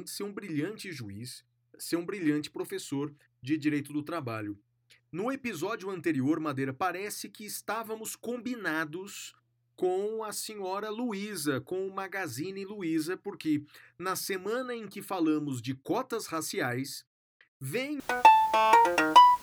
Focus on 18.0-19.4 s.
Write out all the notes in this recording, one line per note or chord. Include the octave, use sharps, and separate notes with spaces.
B3
A5
A3
A#4
F3
D#3
B5